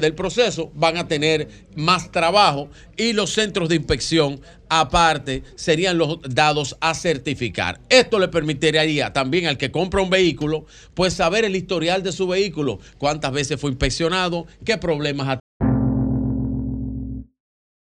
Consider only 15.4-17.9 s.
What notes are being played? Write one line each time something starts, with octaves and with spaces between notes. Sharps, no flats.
B1 A2 C3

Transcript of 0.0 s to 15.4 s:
del proceso, van a tener más trabajo y los centros de inspección aparte serían los dados a certificar. Esto le permitiría también al que compra un vehículo, pues saber el historial de su vehículo, cuántas veces fue inspeccionado, qué problemas ha